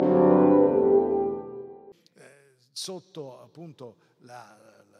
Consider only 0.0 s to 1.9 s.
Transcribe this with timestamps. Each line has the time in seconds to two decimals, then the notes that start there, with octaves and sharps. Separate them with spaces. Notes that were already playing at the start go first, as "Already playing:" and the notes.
Already playing: G2 D3 F#3 C4
0.26 B4
0.60 E2 B2 A3 G4
0.96 G4